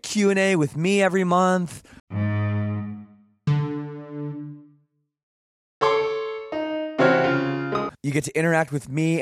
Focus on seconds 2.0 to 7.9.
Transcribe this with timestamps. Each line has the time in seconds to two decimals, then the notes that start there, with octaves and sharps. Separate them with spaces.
2.14 G#2
3.47 D3
5.81 A4 C#5 C6 D6
6.52 D#4
6.99 C3 E3 F#4 C5 C#5 F6
7.24 C#3 F4
7.72 G#3 D#6